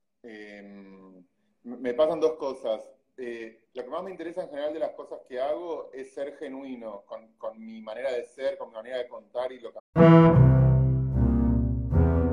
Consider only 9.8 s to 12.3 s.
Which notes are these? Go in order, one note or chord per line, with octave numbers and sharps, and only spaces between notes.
E3
C2 C3
C2 A#2
E2 C3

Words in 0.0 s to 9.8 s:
em, me pasan dos cosas. Eh, lo que más me interesa en general de las cosas que hago es ser genuino con, con, mi manera de ser, con mi manera de contar y lo que